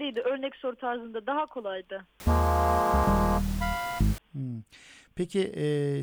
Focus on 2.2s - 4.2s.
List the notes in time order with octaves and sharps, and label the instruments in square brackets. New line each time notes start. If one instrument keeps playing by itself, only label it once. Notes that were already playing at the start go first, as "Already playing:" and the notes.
[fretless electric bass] D#2 [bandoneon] F3 G#3 A#3
[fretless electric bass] C#2
D#1 G3
[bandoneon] F5 B5
[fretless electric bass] G#1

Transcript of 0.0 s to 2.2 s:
değildi. Örnek soru tarzında daha kolaydı.